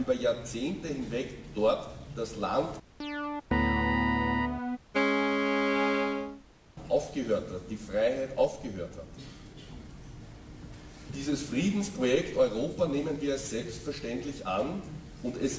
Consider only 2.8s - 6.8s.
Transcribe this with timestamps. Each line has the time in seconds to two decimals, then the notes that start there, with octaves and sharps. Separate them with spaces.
3.00 D4
3.51 D2 A2 B3 A#5 B5
4.96 G#3 C#4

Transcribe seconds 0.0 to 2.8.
über Jahrzehnte hinweg dort das Land